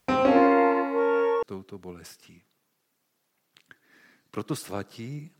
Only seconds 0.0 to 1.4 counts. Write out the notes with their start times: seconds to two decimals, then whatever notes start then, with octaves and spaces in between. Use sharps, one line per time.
0.08 C4
0.25 C#4 F4 A#4 F5 A5
0.93 A#4 C#5 A5 C#6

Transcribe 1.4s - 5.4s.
touto bolestí. Proto svatí,